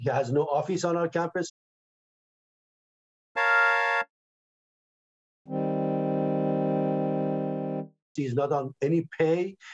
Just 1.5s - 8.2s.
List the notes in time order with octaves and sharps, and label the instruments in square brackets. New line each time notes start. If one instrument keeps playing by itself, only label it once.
[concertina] A#4 C#5 F5 A5
[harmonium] D#3 G3 C4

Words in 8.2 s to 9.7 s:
He's not on any pay.